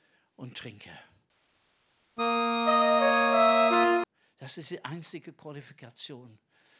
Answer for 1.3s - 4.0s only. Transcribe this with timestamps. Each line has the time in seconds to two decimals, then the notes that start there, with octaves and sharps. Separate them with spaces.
2.19 A#3 D#6
2.65 D#5
2.99 C#5
3.31 E5
3.70 F4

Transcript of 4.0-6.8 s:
Das ist die einzige Qualifikation,